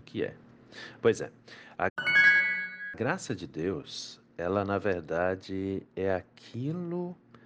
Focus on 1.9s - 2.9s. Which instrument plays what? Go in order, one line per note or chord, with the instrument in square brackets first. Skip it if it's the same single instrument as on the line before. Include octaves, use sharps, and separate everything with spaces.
[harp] F#6
C#7
G#6
B6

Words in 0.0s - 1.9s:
que é. Pois é, a